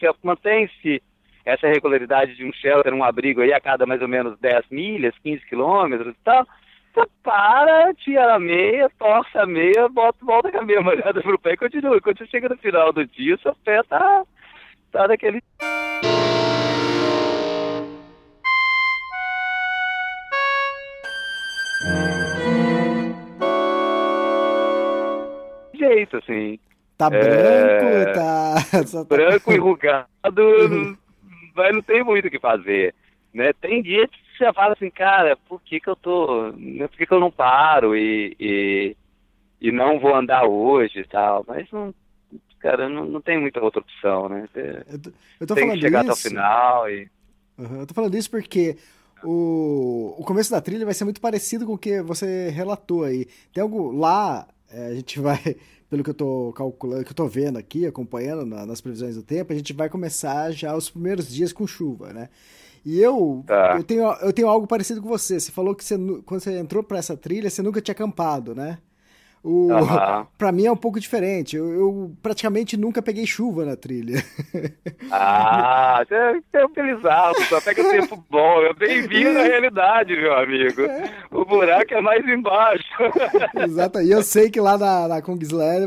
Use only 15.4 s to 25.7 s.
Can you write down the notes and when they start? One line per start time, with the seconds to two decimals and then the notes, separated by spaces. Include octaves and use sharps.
15.61 D#4 D5 F5
16.03 G#2 D3 A3 A#3 D4 F4 A#4
17.01 G#3
18.45 C6
19.13 F#5
20.32 C#5
21.06 G6
21.83 F2 D#3
22.37 E3 F3 A#3 B4
23.41 A3 D4 E4 F#4 C#5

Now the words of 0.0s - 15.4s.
shelter, mantém-se essa regularidade de um shelter, um abrigo aí a cada mais ou menos 10 milhas, 15 quilômetros e tal, você para, tira a meia, torce a meia, bota, volta com a meia molhada pro pé e continua. Quando você chega no final do dia, seu pé tá, tá daquele